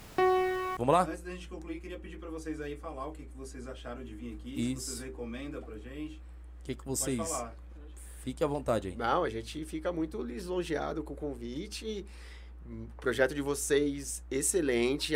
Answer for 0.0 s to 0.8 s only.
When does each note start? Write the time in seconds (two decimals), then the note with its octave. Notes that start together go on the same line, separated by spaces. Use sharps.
0.18 F#4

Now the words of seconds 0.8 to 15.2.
Vamos lá? Antes da gente concluir, queria pedir pra vocês aí falar o que, que vocês acharam de vir aqui. Isso. Se vocês recomendam pra gente. O que, que Pode vocês. falar. Fique à vontade aí. Não, a gente fica muito lisonjeado com o convite. O projeto de vocês, excelente.